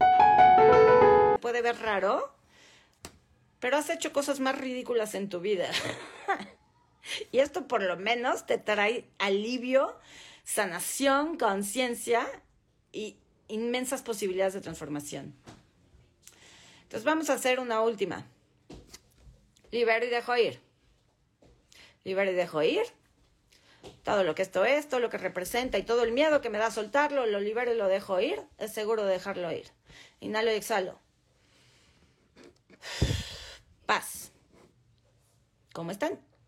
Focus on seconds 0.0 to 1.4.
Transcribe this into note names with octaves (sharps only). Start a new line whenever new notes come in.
F#5
G#5
F#5
A4
B4
A4
B4
G#4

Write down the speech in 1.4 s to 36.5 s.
puede ver raro, pero has hecho cosas más ridículas en tu vida. y esto por lo menos te trae alivio, sanación, conciencia y inmensas posibilidades de transformación. Entonces vamos a hacer una última. Libero y dejo ir. Libero y dejo ir. Todo lo que esto es, todo lo que representa y todo el miedo que me da soltarlo, lo libero y lo dejo ir. Es seguro dejarlo ir. Inhalo y exhalo. Paz. ¿Cómo están?